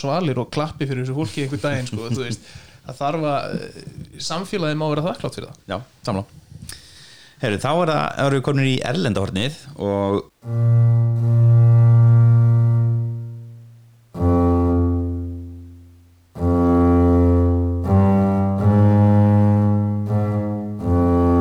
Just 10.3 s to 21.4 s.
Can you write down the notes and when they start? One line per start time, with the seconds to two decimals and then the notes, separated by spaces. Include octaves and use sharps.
10.46 A#2
11.20 A#2
14.16 F2
16.38 F2
17.86 G2
18.60 G#2
20.08 G#2
20.82 F2